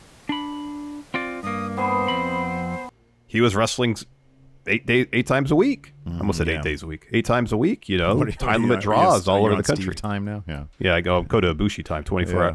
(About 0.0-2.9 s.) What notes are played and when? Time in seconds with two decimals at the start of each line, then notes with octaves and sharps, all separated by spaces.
0.29 D4 B5
1.14 C4 F4 D5
1.43 G2 A#3 D#6
1.77 B3 B4 C5 G#5
2.08 F2 C4 B5